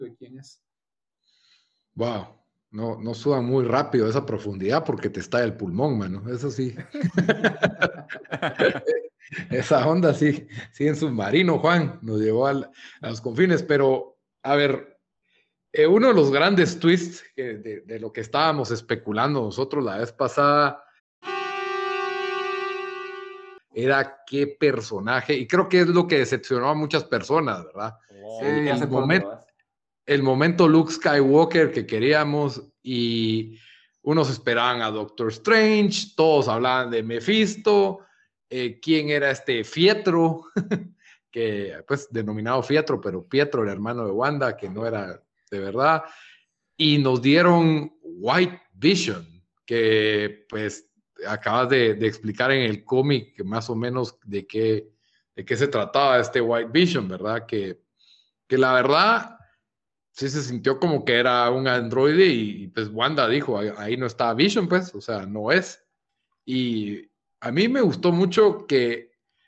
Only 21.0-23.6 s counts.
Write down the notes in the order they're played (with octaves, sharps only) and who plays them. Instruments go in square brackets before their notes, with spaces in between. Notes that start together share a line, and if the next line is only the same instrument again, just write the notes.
[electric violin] F#4 G4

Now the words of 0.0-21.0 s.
de quién es. Wow, no, no suba muy rápido esa profundidad porque te está el pulmón, mano. Eso sí. esa onda sí, sí en submarino, Juan, nos llevó a los confines. Pero, a ver, eh, uno de los grandes twists de, lo que estábamos especulando nosotros la vez pasada